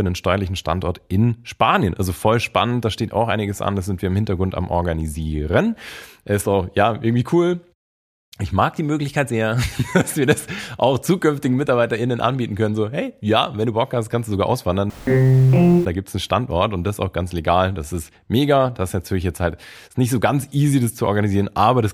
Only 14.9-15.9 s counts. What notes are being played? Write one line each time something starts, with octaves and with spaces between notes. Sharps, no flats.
C3
F3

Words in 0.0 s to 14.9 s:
einen steuerlichen Standort in Spanien. Also voll spannend, da steht auch einiges an, das sind wir im Hintergrund am organisieren. Ist auch, ja, irgendwie cool. Ich mag die Möglichkeit sehr, dass wir das auch zukünftigen MitarbeiterInnen anbieten können. So, hey, ja, wenn du Bock hast, kannst du sogar auswandern.